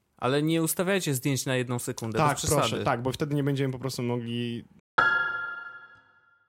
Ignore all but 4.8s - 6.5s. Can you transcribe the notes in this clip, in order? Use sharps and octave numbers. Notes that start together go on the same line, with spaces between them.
F6 G#6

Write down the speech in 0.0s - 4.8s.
Ale nie ustawiajcie zdjęć na jedną sekundę. Tak, proszę, tak, bo wtedy nie będziemy po prostu mogli.